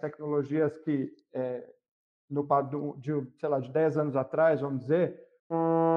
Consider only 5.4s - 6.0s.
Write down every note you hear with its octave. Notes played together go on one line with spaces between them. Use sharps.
E3